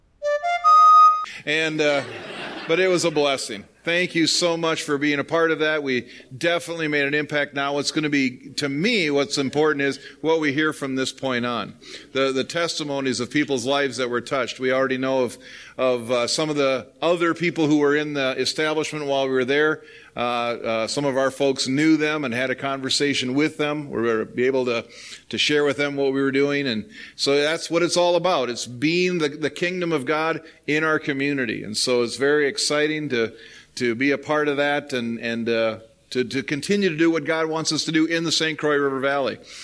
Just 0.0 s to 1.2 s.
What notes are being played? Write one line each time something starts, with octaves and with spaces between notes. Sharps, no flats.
D5
F5
D#6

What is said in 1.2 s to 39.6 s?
And, uh, but it was a blessing. Thank you so much for being a part of that. We definitely made an impact. Now, what's going to be, to me, what's important is what we hear from this point on. The, the testimonies of people's lives that were touched. We already know of, of uh, some of the other people who were in the establishment while we were there. Uh, uh, some of our folks knew them and had a conversation with them. We were able to, to share with them what we were doing. And so that's what it's all about. It's being the, the kingdom of God in our community. And so it's very exciting to, to be a part of that and, and uh, to, to continue to do what God wants us to do in the St. Croix River Valley.